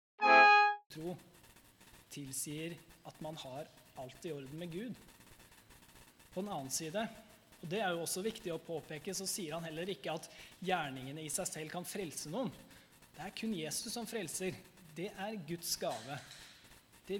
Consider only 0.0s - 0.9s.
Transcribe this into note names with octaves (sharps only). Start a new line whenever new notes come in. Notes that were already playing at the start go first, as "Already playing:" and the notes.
A3 C4 E4 G#4 G#5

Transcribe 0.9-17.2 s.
tro tilsier at man har alt i orden med Gud. På den annen side, og det er jo også viktig å påpeke, så sier han heller ikke at gjerningene i seg selv kan frelse noen. Det er kun Jesus som frelser. Det er Guds gave. Det